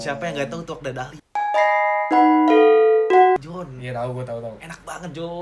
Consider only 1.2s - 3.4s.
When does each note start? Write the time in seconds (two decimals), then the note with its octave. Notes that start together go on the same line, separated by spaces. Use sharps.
1.35 G#5
1.54 D#5 G#5 B5 A#6 C7
2.11 D#4 B4 F#5 B5
2.48 A4 B4 F5
3.10 F#4 F#5